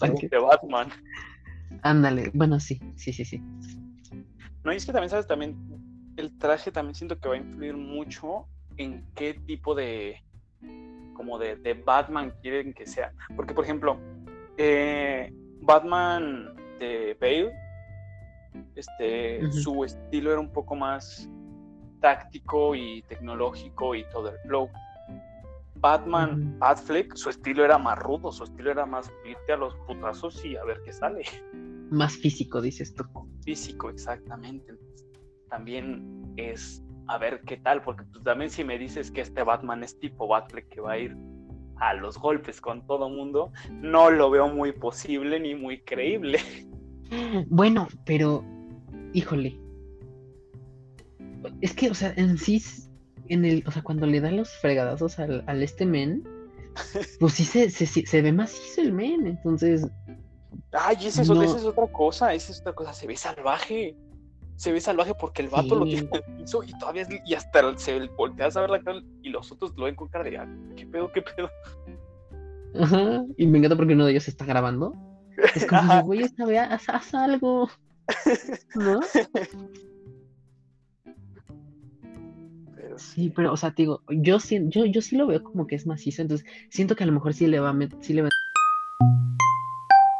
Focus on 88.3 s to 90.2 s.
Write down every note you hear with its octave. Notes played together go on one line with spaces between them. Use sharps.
G6
D#6
B2
C6
G5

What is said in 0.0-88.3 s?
de. Batman. Ándale, bueno, sí, sí, sí, sí. No, y es que también, ¿sabes? También el traje también siento que va a influir mucho en qué tipo de como de, de Batman quieren que sea. Porque, por ejemplo, eh, Batman de Bale, este, su estilo era un poco más táctico y tecnológico y todo el flow. Batman, Batfleck, su estilo era más rudo, su estilo era más irte a los putazos y a ver qué sale. Más físico, dices tú. Físico, exactamente. también es a ver qué tal, porque pues, también si me dices que este Batman es tipo Batfleck que va a ir a los golpes con todo mundo, no lo veo muy posible ni muy creíble. Bueno, pero, híjole. Es que, o sea, en sí, en el, o sea, cuando le da los fregadazos al, al este men, pues sí se, se, se ve macizo el men, entonces. Ay, esa es, esa es otra cosa, esa es otra cosa, se ve salvaje se ve salvaje porque el vato lo tiene en el piso y todavía y hasta se voltea a ver la cara y los otros lo ven con cara de ah, ¿qué pedo, qué pedo? Ajá, y me encanta porque uno de ellos está grabando. Es como, güey, esta vea, haz, haz, algo. ¿No? Sí, pero, o sea, te digo, yo, yo, yo sí lo veo como que es macizo, entonces siento que a lo mejor sí le va a, sí le va a